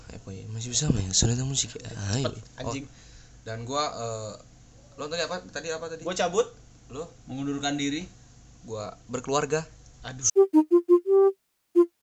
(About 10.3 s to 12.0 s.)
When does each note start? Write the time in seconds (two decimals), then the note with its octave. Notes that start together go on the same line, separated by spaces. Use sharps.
10.36 G4
10.53 D#4
10.71 F4
10.89 F4
11.06 G4
11.75 F4